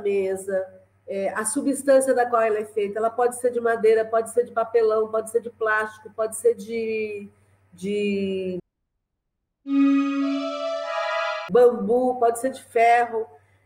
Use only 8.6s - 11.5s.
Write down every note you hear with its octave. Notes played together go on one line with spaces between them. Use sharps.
C#4 D#6
D5 E5
D#5 E5 G#5 B5 D6 F6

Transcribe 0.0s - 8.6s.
mesa, é, a substância da qual ela é feita, ela pode ser de madeira, pode ser de papelão, pode ser de plástico, pode ser de, de